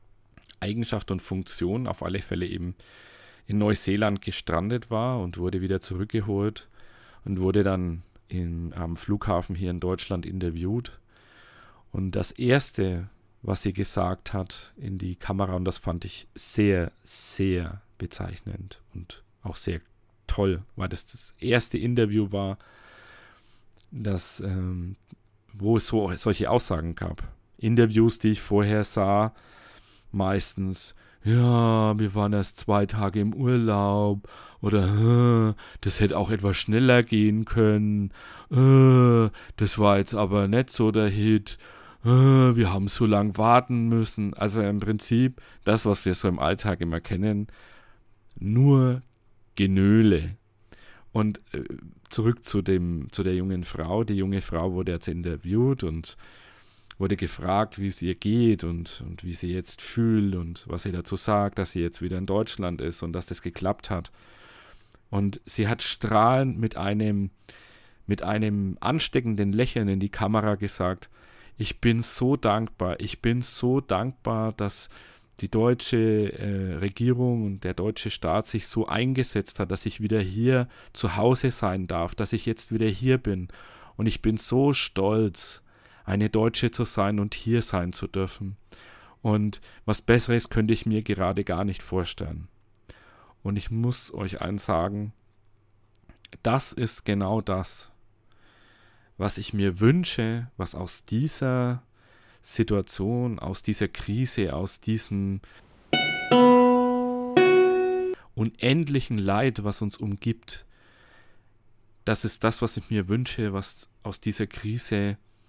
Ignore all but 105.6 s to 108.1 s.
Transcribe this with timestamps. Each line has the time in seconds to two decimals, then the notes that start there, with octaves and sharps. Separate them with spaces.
105.93 F#5
106.31 B3
107.37 F#4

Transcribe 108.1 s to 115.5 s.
unendlichen Leid, was uns umgibt, das ist das, was ich mir wünsche, was aus dieser Krise